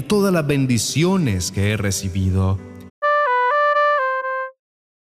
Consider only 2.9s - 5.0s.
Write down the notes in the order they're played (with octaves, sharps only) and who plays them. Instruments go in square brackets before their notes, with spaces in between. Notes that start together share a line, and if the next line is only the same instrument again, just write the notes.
[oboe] D5
B4
D5
D5
C5
C5